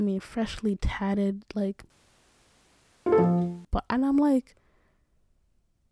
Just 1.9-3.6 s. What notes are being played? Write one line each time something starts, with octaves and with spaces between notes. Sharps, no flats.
F4
A4
F3